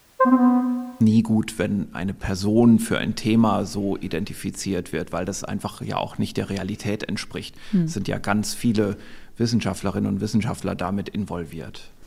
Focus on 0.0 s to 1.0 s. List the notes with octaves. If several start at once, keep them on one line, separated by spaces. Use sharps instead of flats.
C5
B3
C4
B3